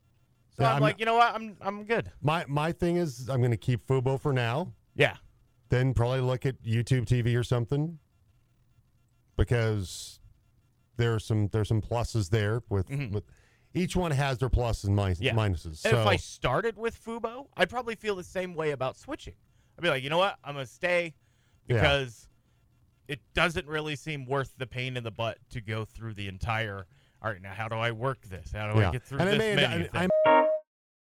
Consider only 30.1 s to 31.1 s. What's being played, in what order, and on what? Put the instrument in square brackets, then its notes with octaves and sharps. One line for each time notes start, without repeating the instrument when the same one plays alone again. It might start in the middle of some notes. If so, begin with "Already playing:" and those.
Already playing: [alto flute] D#5
[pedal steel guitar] C4 D#4 A#4 C#5